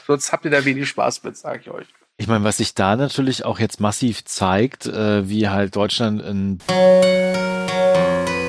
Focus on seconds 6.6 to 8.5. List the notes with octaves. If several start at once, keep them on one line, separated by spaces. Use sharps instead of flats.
F#3
F#5
A#4
F#3
F2
B4